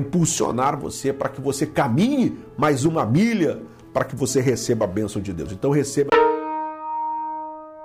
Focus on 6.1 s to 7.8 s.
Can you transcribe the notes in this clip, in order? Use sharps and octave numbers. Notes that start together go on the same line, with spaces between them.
D#4 A4 A#4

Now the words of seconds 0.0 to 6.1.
impulsionar você, para que você caminhe mais uma milha, para que você receba a bênção de Deus. Então, receba